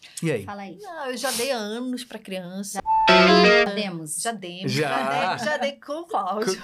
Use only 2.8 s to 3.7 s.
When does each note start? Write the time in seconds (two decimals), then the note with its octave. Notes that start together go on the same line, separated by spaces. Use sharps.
2.86 A5
3.09 F3 F#3 E5
3.28 E4 F4 G#4
3.44 A#3 D#5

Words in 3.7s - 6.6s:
Já demos. Já demos. Já, já, dei, já dei com o Cláudio.